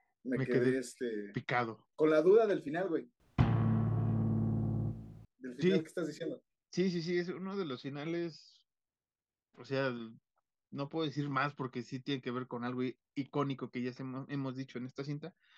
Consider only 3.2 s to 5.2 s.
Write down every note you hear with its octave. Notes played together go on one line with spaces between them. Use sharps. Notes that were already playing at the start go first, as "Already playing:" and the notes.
A1 A2 D3 F3